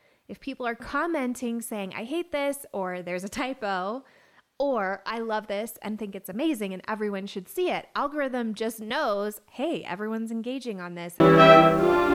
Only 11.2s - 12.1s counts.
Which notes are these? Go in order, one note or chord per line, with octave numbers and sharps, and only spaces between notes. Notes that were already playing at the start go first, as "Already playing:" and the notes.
Already playing: E3 G3 C#4 E4
E5 G5
G3 D4 F4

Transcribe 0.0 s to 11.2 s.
if people are commenting saying, I hate this or there's a typo. Or I love this and think it's amazing and everyone should see it. Algorithm just knows, hey, everyone's engaging on this.